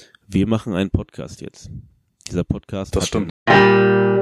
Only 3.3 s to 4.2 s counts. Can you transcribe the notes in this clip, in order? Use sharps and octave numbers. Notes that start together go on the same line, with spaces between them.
A#2 G3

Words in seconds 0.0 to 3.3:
wir machen einen Podcast jetzt. Dieser Podcast Das hat stimmt.